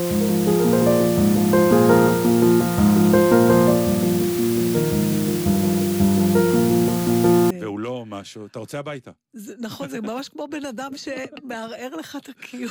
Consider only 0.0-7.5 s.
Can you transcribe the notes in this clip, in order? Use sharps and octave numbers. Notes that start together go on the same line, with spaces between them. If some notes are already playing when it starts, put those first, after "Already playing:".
Already playing: F3 C5
G#2
A#4
F3
F3 G#4
A#2 A#4
C5
F3 D5
F3
G#2
F3
F3 C5
A#2 G#4
F3 A#4
F3
A#2
F3
F3
G#2
F3
F3 C5
A#2 A#4
F3 C5
F3 D5
G2
F3
F3
A#2
F3
D#3 A#4
G#2
D#3
F3
G2
F3
F3
G2
F3
F3 A#4
A#2
F3
F3
A#2
F3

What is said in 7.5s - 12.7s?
אה, והוא לא משהו, אתה רוצה הביתה. זה, נכון, זה ממש כמו בן אדם שמערער לך את הקיום.